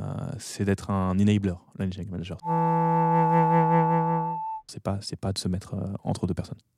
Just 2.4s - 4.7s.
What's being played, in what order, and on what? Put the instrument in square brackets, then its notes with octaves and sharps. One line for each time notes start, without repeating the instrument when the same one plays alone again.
[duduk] E3 [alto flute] A5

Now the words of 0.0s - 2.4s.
c'est d'être un enabler, l'engineering manager.